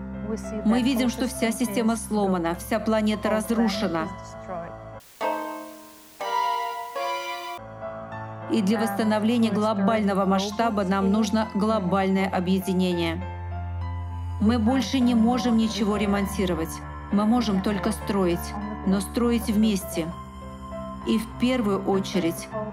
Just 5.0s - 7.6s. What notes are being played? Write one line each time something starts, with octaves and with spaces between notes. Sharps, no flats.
A3 D#4 C5
G3 A#4 F5 B5
F4 C#5 B5 D6